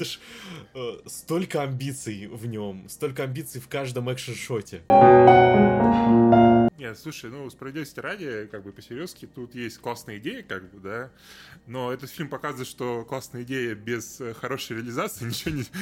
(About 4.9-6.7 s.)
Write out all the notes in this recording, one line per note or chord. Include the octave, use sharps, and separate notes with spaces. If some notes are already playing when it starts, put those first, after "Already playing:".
Already playing: B2 G#3 C#4 G5
B2
B2 F#5
G#3
A#3
A#2
A#2 F5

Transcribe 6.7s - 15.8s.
Нет, слушай, ну, справедливости ради, как бы по-серьезки, тут есть классная идея, как бы, да, но этот фильм показывает, что классная идея без э, хорошей реализации ничего не,